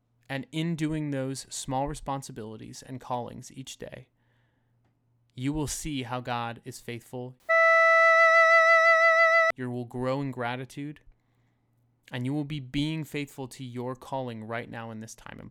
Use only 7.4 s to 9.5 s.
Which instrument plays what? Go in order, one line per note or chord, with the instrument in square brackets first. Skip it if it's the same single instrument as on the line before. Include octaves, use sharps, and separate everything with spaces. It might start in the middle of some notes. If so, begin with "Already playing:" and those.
[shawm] E5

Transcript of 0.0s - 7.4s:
And in doing those small responsibilities and callings each day, you will see how God is faithful.